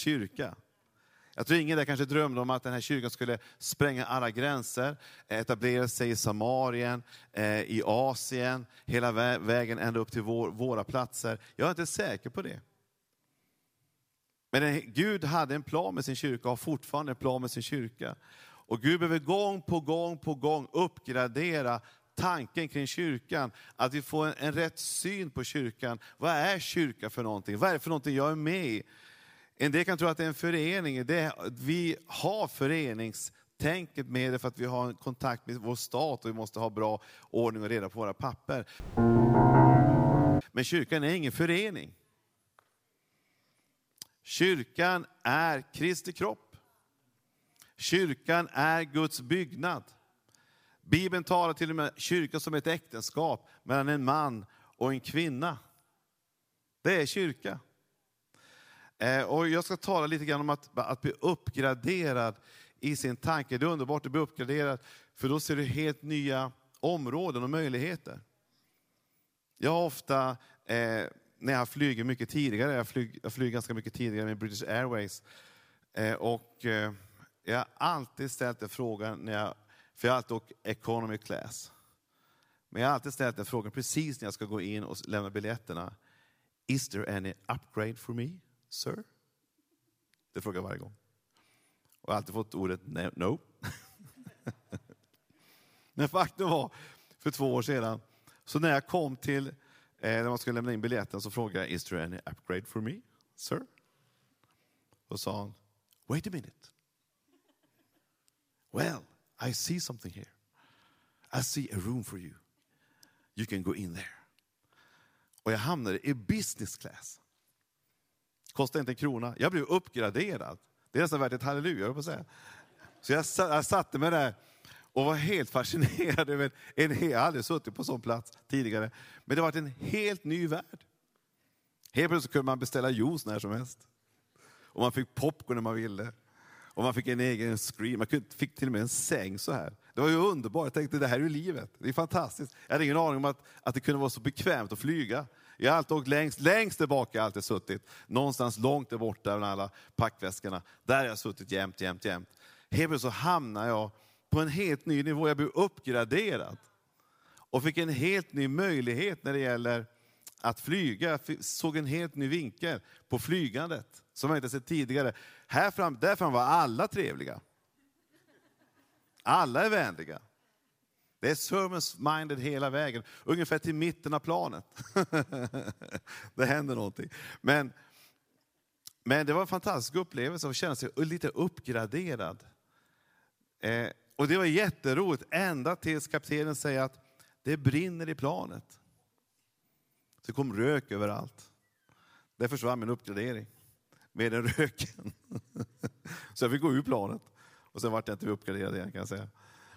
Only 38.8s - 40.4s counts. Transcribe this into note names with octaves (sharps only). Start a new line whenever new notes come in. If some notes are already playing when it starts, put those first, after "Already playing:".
A#2
C2
C2
C2
G1
G1
G1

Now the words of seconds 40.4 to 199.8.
Men kyrkan är ingen förening. Kyrkan är Kristi kropp. Kyrkan är Guds byggnad. Bibeln talar till och med kyrkan som ett äktenskap mellan en man och en kvinna. Det är kyrka. Eh, och jag ska tala lite grann om att, att bli uppgraderad i sin tanke. Det är underbart att bli uppgraderad, för då ser du helt nya områden och möjligheter. Jag har ofta, eh, när jag flyger mycket tidigare, jag flyger, jag flyger ganska mycket tidigare med British Airways, eh, och eh, jag har alltid ställt en fråga, när jag, för jag har alltid åkt economy class. Men jag har alltid ställt den frågan precis när jag ska gå in och lämna biljetterna. Is there any upgrade for me? Sir? Det frågar jag varje gång. Och jag har alltid fått ordet no. Men faktum var, för två år sedan, så när jag kom till, eh, när man skulle lämna in biljetten, så frågade jag, is there any upgrade for me, sir? Då sa han, wait a minute. Well, I see something here. I see a room for you. You can go in there. Och jag hamnade i business class. Kostade inte en krona. Jag blev uppgraderad. Det är nästan värt ett halleluja, på säga. Så jag, jag satte mig där och var helt fascinerad över en, jag har aldrig suttit på sån plats tidigare. Men det var en helt ny värld. Helt plötsligt kunde man beställa juice när som helst. Och man fick popcorn när man ville. Och man fick en egen screen, man fick till och med en säng så här. Det var ju underbart, jag tänkte det här är ju livet, det är fantastiskt. Jag hade ingen aning om att, att det kunde vara så bekvämt att flyga. Jag har alltid åkt längst, längst tillbaka, alltid suttit. Någonstans långt där borta bland alla packväskorna. Där har jag suttit jämt, jämt, jämt. Helt så hamnar jag på en helt ny nivå. Jag blev uppgraderad. Och fick en helt ny möjlighet när det gäller att flyga. Jag såg en helt ny vinkel på flygandet som jag inte sett tidigare. Här fram, där fram var alla trevliga. Alla är vänliga. Det är service-minded hela vägen, ungefär till mitten av planet. det händer någonting. Men, men det var en fantastisk upplevelse att känna sig lite uppgraderad. Eh, och det var jätteroligt, ända tills kaptenen säger att det brinner i planet. Det kom rök överallt. Där försvann min uppgradering med den röken. Så jag fick gå ur planet. Och sen vart jag inte uppgraderad igen kan jag säga.